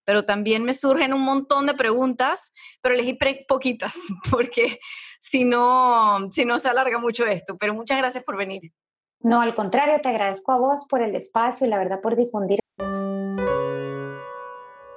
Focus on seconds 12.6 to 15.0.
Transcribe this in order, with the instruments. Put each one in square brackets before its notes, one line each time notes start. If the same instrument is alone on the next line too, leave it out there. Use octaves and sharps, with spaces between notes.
[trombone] G3 [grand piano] D5
[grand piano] B4
[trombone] C#3 [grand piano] C#5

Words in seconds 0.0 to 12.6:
pero también me surgen un montón de preguntas, pero elegí poquitas porque si no, si no se alarga mucho esto, pero muchas gracias por venir. No, al contrario, te agradezco a vos por el espacio y la verdad por difundir